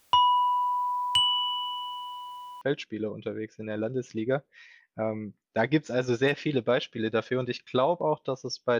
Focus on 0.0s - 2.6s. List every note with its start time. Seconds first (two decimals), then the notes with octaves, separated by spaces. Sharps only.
0.13 B5
1.15 F#7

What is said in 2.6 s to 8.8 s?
Feldspieler unterwegs in der Landesliga. Ähm, da gibt's also sehr viele Beispiele dafür und ich glaube auch, dass es bei